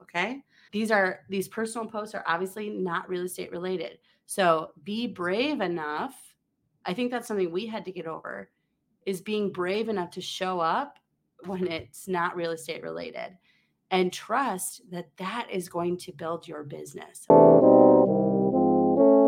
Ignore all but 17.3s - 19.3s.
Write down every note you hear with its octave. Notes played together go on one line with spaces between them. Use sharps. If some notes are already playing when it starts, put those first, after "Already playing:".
Already playing: E2 C3 E3 A3 D4
B2 G3 C4 D#4
C2 C3 D#3 G3
G#2 F3 G#3 C4
A3 C#4